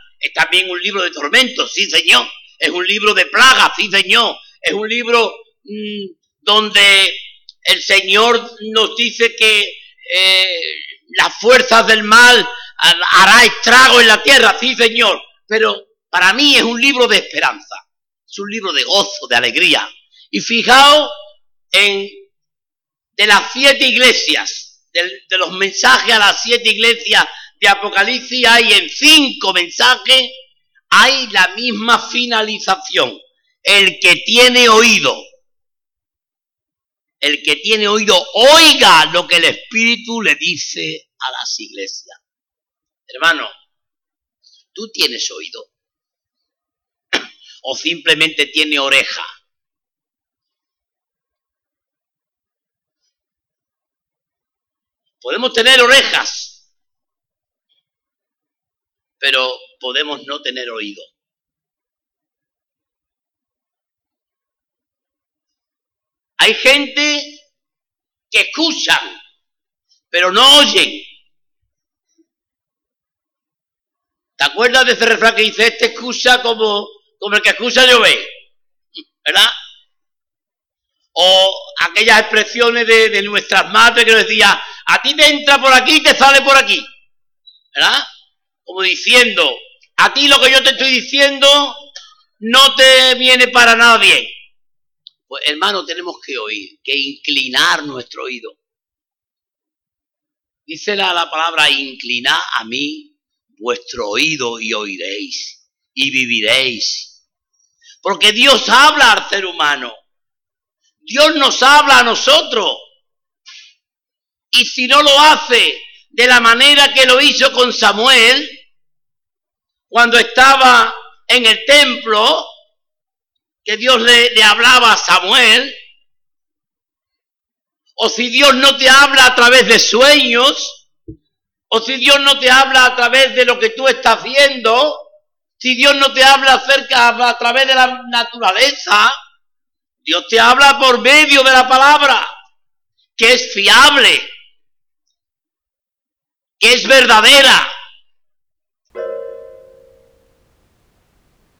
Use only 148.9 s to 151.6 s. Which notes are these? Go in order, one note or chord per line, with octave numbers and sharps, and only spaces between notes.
F#4 A#4 C5 C#5 D#5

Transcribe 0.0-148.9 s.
Es también un libro de tormento, sí señor. Es un libro de plaga, sí señor. Es un libro mm, donde el Señor nos dice que eh, las fuerzas del mal hará estrago en la tierra, sí señor pero para mí es un libro de esperanza, es un libro de gozo, de alegría. Y fijaos en de las siete iglesias, de los mensajes a las siete iglesias de Apocalipsis, hay en cinco mensajes, hay la misma finalización. El que tiene oído, el que tiene oído, oiga lo que el Espíritu le dice a las iglesias. Hermano, ¿Tú tienes oído? ¿O simplemente tiene oreja? Podemos tener orejas, pero podemos no tener oído. Hay gente que escuchan, pero no oyen. ¿Te acuerdas de ese refrán que dice, este excusa como, como el que excusa llover? ¿Verdad? O aquellas expresiones de, nuestras madres que nos decía, a ti te entra por aquí y te sale por aquí. ¿Verdad? Como diciendo, a ti lo que yo te estoy diciendo no te viene para nada bien. Pues hermano, tenemos que oír, que inclinar nuestro oído. Dice la, la palabra inclinar a mí vuestro oído y oiréis y viviréis. Porque Dios habla al ser humano. Dios nos habla a nosotros. Y si no lo hace de la manera que lo hizo con Samuel, cuando estaba en el templo, que Dios le, hablaba a Samuel, o si Dios no te habla a través de sueños, o si Dios no te habla a través de lo que tú estás viendo, si Dios no te habla acerca a través de la naturaleza, Dios te habla por medio de la palabra, que es fiable, que es verdadera